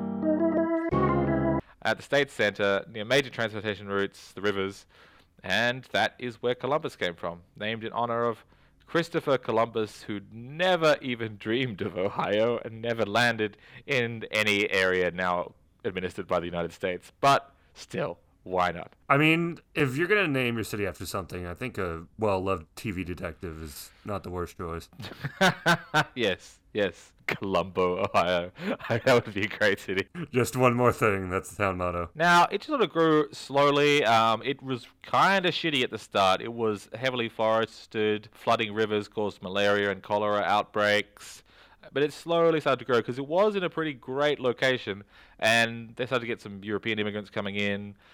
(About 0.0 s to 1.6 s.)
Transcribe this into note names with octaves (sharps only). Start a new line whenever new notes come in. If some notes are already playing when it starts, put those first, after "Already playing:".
Already playing: G2 E3 G3 A#3
D#4
E4
D#4
E4
D2 C#3 E3 G#3 C4 F#4
F4
E4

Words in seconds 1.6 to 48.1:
at the state center near major transportation routes, the rivers." And that is where Columbus came from, named in honor of Christopher Columbus, who never even dreamed of Ohio and never landed in any area now administered by the United States. But still, why not? I mean, if you're gonna name your city after something, I think a well-loved TV detective is not the worst choice. yes, yes. Columbo, Ohio. that would be a great city. Just one more thing. That's the town motto. Now, it sort of grew slowly. Um, it was kind of shitty at the start. It was heavily forested. Flooding rivers caused malaria and cholera outbreaks. But it slowly started to grow because it was in a pretty great location. And they started to get some European immigrants coming in,